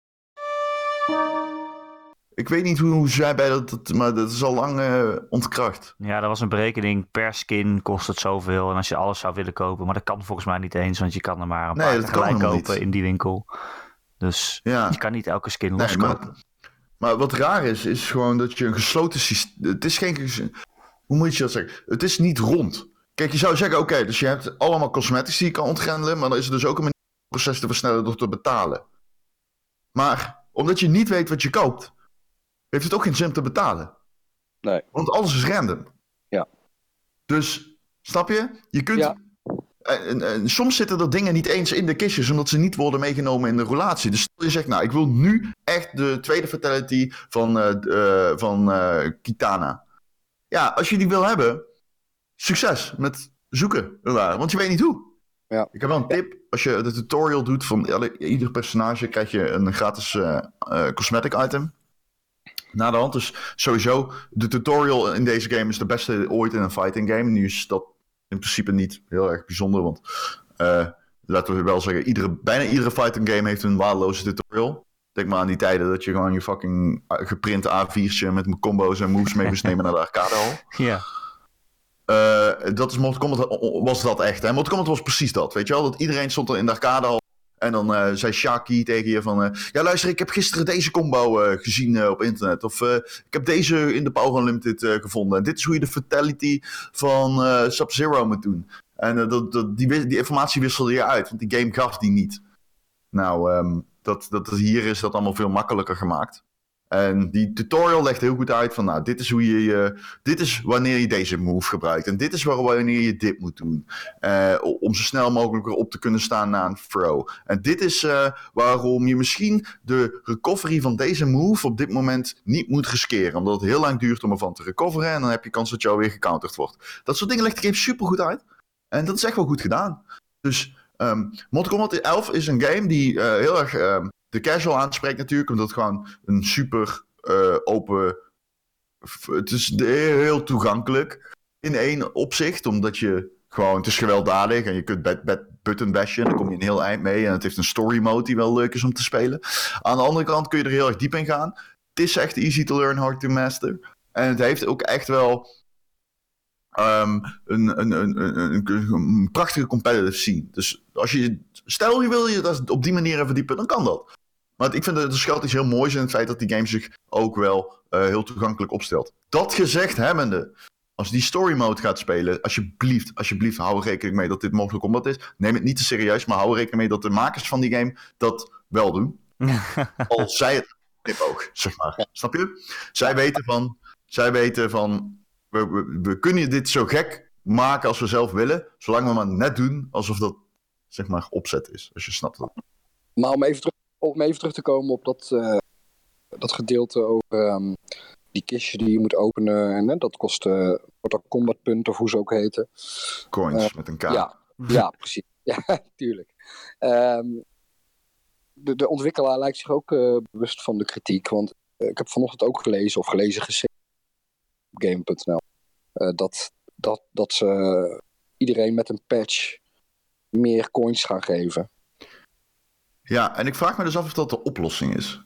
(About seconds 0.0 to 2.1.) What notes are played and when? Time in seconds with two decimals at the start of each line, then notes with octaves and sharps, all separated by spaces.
0.39 D5
1.09 D#4